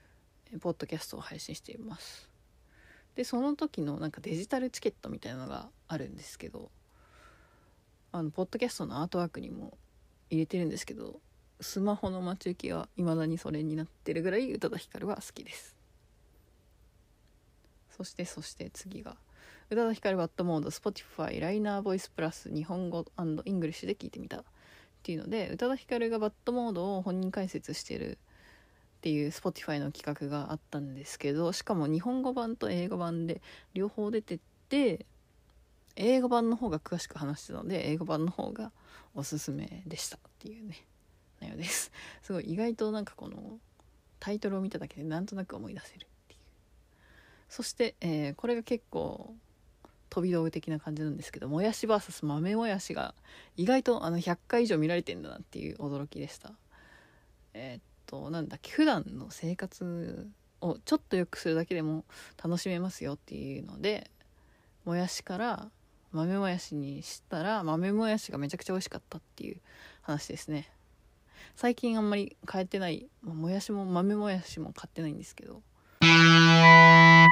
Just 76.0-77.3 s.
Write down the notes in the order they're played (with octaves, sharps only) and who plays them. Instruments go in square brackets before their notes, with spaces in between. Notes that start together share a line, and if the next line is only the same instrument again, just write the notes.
[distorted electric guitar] E3
[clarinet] B5